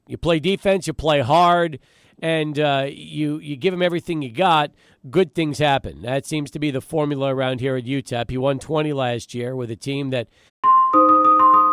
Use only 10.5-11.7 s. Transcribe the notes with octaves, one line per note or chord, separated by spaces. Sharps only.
C6
D#4 C5 D#6
D#6
D#6
C6
D#6